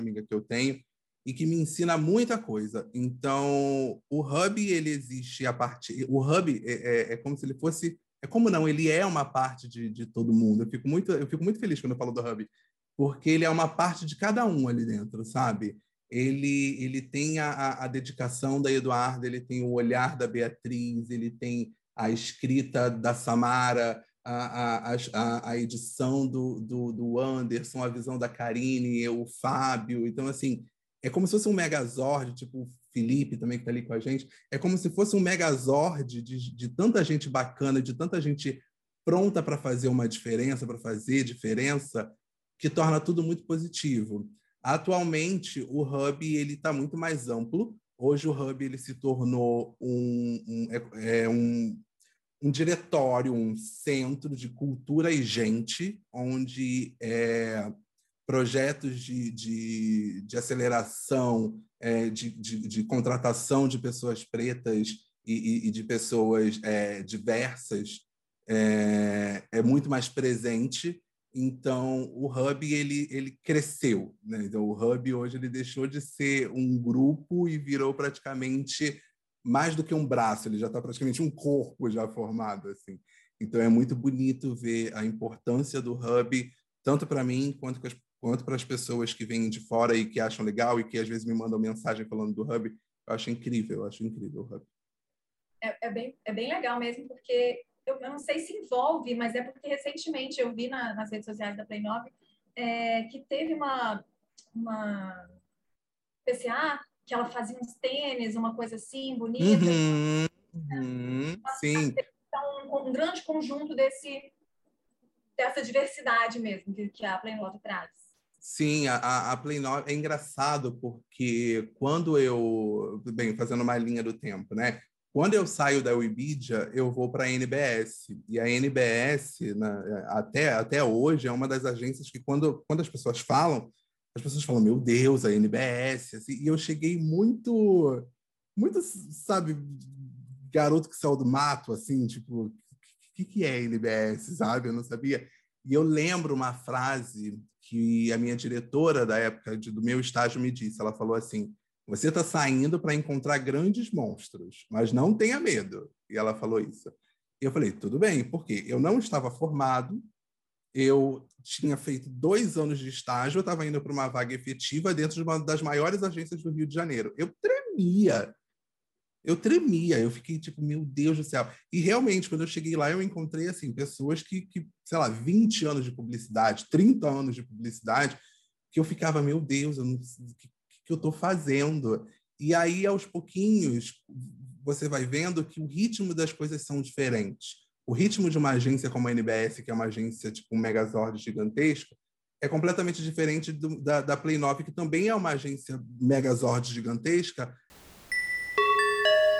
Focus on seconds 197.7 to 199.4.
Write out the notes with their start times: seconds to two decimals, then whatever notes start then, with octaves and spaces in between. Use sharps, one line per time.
198.12 B6
198.58 G#4
198.79 A6
199.05 D#5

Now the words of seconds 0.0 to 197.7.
amiga que eu tenho, e que me ensina muita coisa. Então, o Hub, ele existe a partir... O Hub é, é, é, como se ele fosse... É como não, ele é uma parte de, de todo mundo. Eu fico, muito, eu fico muito feliz quando eu falo do Hub, porque ele é uma parte de cada um ali dentro, sabe? Ele, ele tem a, a dedicação da Eduarda, ele tem o olhar da Beatriz, ele tem a escrita da Samara, a, a, a, edição do, do, do Anderson, a visão da Karine, o Fábio. Então, assim, é como se fosse um megazord, tipo o Felipe também que está ali com a gente, é como se fosse um megazord de, de tanta gente bacana, de tanta gente pronta para fazer uma diferença, para fazer diferença, que torna tudo muito positivo. Atualmente, o Hub ele está muito mais amplo. Hoje, o Hub ele se tornou um, um, é, é um, um diretório, um centro de cultura e gente, onde é, projetos de, de, de aceleração, é, de, de, de, contratação de pessoas pretas e, e, e de pessoas é, diversas é, é, muito mais presente. Então, o Hub ele, ele cresceu. Né? Então, o Hub hoje ele deixou de ser um grupo e virou praticamente mais do que um braço, ele já está praticamente um corpo já formado. assim. Então, é muito bonito ver a importância do Hub, tanto para mim quanto quanto para as pessoas que vêm de fora e que acham legal e que às vezes me mandam mensagem falando do Hub. Eu acho incrível, eu acho incrível o Hub. É, é, bem, é bem legal mesmo, porque eu, eu, não sei se envolve, mas é porque recentemente eu vi na, nas redes sociais da Play 9 é, que teve uma, uma PCA que ela fazia uns tênis, uma coisa assim, bonita. Uhum, uhum, sim. Então, um, grande conjunto desse, dessa diversidade mesmo que, que a Play 9 traz. Sim, a, a Play 9 é engraçado porque quando eu, bem, fazendo uma linha do tempo, né? Quando eu saio da Wikipedia, eu vou para a NBS. E a NBS, né, até, até hoje, é uma das agências que, quando, quando as pessoas falam, as pessoas falam, meu Deus, a NBS. Assim, e eu cheguei muito, muito, sabe, garoto que saiu do mato, assim, tipo, o que, que é NBS, sabe? Eu não sabia. E eu lembro uma frase que a minha diretora da época de, do meu estágio me disse. Ela falou assim: Você está saindo para encontrar grandes monstros, mas não tenha medo. E ela falou isso. E eu falei: Tudo bem, porque eu não estava formado, eu tinha feito dois anos de estágio, eu estava indo para uma vaga efetiva dentro de uma das maiores agências do Rio de Janeiro. Eu tremia eu tremia, eu fiquei tipo, meu Deus do céu. E realmente, quando eu cheguei lá, eu encontrei assim pessoas que, que sei lá, 20 anos de publicidade, 30 anos de publicidade, que eu ficava, meu Deus, o que, que eu estou fazendo? E aí, aos pouquinhos, você vai vendo que o ritmo das coisas são diferentes. O ritmo de uma agência como a NBS, que é uma agência tipo um Megazord gigantesco, é completamente diferente do, da, da Play 9, que também é uma agência Megazord gigantesca,